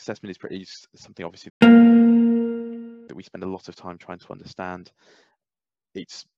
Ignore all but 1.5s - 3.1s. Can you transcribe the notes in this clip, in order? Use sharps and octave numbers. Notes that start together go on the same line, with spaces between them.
A#3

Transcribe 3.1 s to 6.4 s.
that we spend a lot of time trying to understand it's